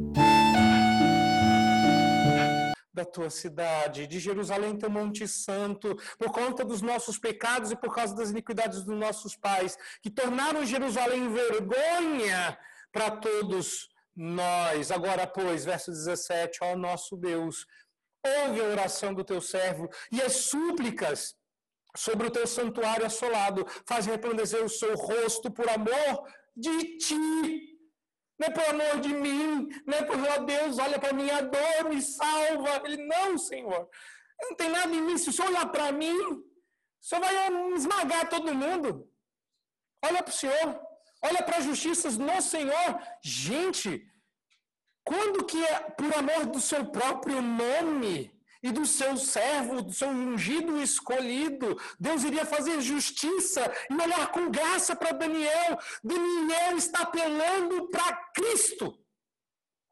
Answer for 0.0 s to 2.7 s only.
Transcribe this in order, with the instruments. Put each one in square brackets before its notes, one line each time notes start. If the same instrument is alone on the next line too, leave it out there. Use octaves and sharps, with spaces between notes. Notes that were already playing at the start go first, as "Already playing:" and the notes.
Already playing: [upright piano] D2 A3
[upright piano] D3 A3 E4 [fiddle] A5
[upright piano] A2 [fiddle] F#5
[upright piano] E3 D4
A2
E3 D4
D3